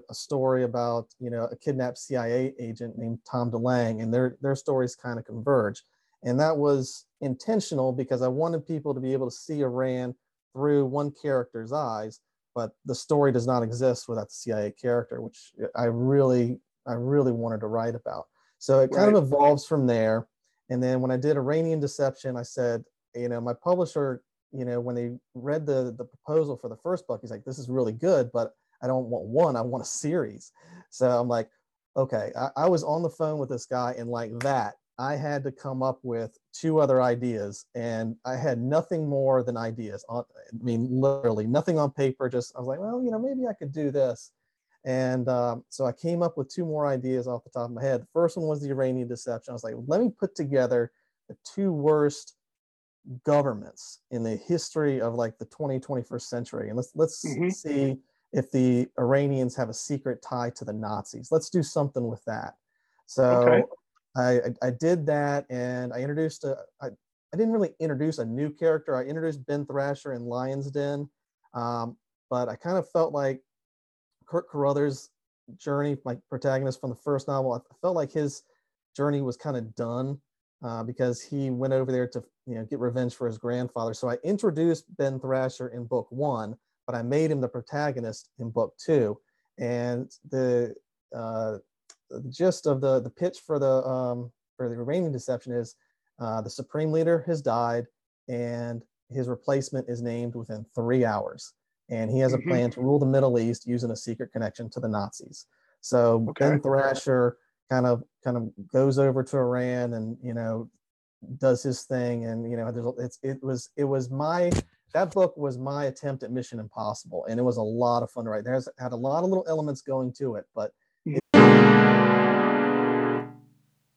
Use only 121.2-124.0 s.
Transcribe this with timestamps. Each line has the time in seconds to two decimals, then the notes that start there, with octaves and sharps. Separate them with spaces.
121.34 B2 D3 G#3 A#3 D4